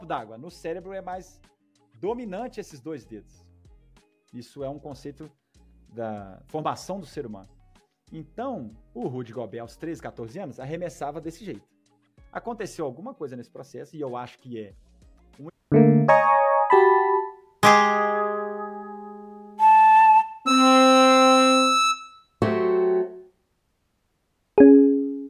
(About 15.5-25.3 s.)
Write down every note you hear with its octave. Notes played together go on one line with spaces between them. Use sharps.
D3 A3 A#3
C#5 D#5 G#5 A#5 C#6 D#6
F#4 G4 A5 B5
G#3 G4 G#4
A5
C4 E6
F#3 A3 C4 F#4 G4
C#4 G#4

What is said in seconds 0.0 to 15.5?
d'água, no cérebro é mais dominante esses dois dedos. Isso é um conceito da formação do ser humano. Então, o Rudy Gobert, aos 13, 14 anos, arremessava desse jeito. Aconteceu alguma coisa nesse processo, e eu acho que é um